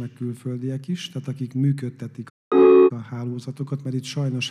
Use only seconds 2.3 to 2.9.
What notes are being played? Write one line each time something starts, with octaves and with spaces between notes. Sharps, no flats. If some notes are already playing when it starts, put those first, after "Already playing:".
C#4 F#4 A4 D#6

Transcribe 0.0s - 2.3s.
meg külföldiek is, tehát akik működtetik